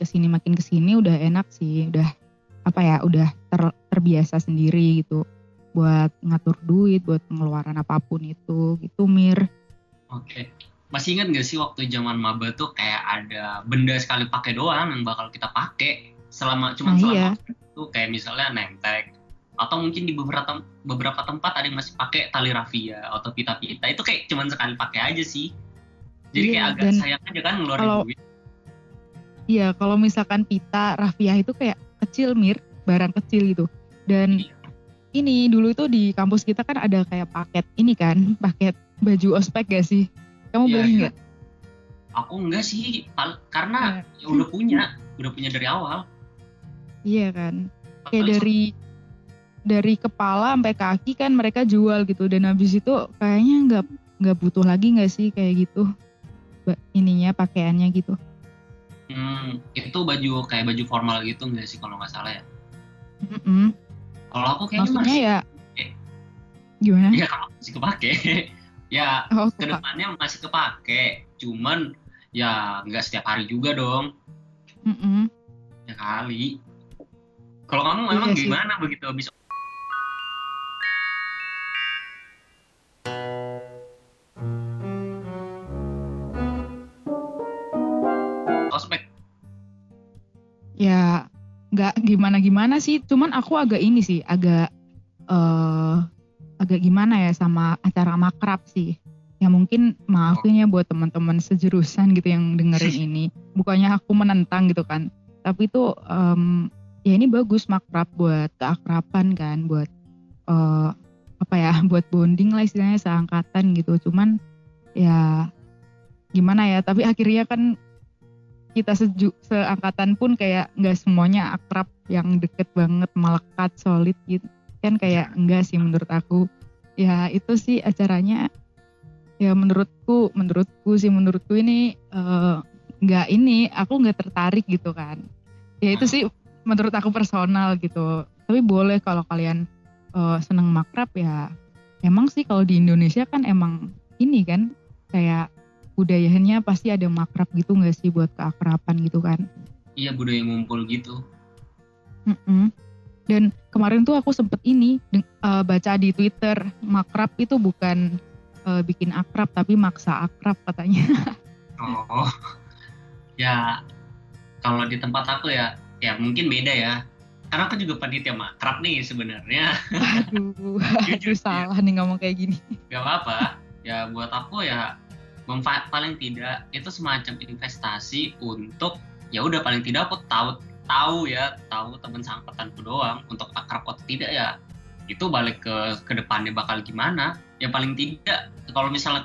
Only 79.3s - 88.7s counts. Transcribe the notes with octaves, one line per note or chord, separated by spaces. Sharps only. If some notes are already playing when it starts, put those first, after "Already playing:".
C#6
D#6 F#6
F7
G#6 A#6 C#7
E7
G6 A#6 B6 D7 F7
B2
A#2
G3
F#3
C#2
D2 B3
C#4 D4
A#4
B3 D#4 D#5
G4 C5 F5
A#3 E4 G4 F5 F#5 G#5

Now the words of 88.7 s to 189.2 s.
ospek? Ya nggak gimana-gimana sih, cuman aku agak ini sih, agak uh, agak gimana ya sama acara makrab sih. Ya mungkin maafin ya buat teman-teman sejurusan gitu yang dengerin ini. Bukannya aku menentang gitu kan, tapi itu um, ya ini bagus makrab buat keakraban kan, buat uh, apa ya, buat bonding lah istilahnya seangkatan gitu. Cuman ya gimana ya tapi akhirnya kan kita seju, seangkatan pun kayak nggak semuanya akrab yang deket banget melekat solid gitu kan kayak enggak sih menurut aku ya itu sih acaranya ya menurutku menurutku sih menurutku ini uh, nggak ini aku nggak tertarik gitu kan ya itu sih menurut aku personal gitu tapi boleh kalau kalian uh, seneng makrab ya emang sih kalau di Indonesia kan emang ini kan kayak budayanya pasti ada makrab gitu nggak sih buat keakraban gitu kan? Iya budaya ngumpul gitu. Mm -mm. Dan kemarin tuh aku sempet ini uh, baca di Twitter makrab itu bukan uh, bikin akrab tapi maksa akrab katanya. oh, ya kalau di tempat aku ya ya mungkin beda ya. Karena aku juga panitia makrab nih sebenarnya. Aduh, Jujur, salah ya. nih ngomong kayak gini. Gak apa-apa. Ya buat aku ya paling tidak itu semacam investasi untuk ya udah paling tidak aku tahu tahu ya tahu teman sangkatanku doang untuk akrab atau tidak ya itu balik ke ke depannya bakal gimana? Ya paling tidak kalau misalnya